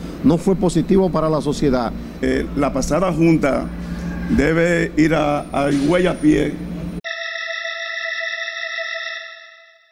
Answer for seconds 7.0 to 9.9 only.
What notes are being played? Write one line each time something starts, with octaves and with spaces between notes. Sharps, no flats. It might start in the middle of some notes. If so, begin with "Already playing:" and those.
E5 A6 A#6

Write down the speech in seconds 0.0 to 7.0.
no fue positivo para la sociedad. Eh, la pasada junta debe ir a, a huella a pie